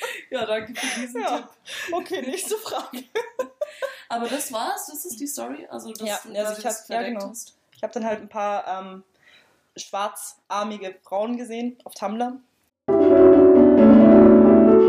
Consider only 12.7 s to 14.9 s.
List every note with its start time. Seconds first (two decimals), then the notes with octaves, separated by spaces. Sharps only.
12.88 E4 G4
12.99 D4 F#4
13.10 C#4 E4
13.17 F#4
13.22 C#4 E4
13.33 D4 F#4
13.55 B3 D4
13.77 A3 C#4
13.89 B3 D4
14.00 C#4 E4
14.11 D4 F#4
14.22 C#4 E4
14.45 E4 G4
14.67 F#4 A4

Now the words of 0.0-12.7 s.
Ja, danke für diesen Ja. Tipp. Okay, nächste Frage. Aber das war's, das ist die Story. Also, dass Ja, du also ich hab- das ja, genau. Ich habe dann halt ein paar ähm, schwarzarmige Frauen gesehen auf Tumblr,